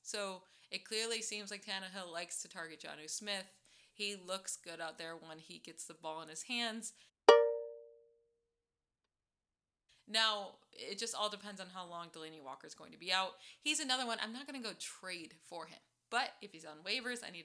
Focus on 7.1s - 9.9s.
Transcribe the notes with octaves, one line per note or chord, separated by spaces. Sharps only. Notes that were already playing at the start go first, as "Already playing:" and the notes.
A#4 D5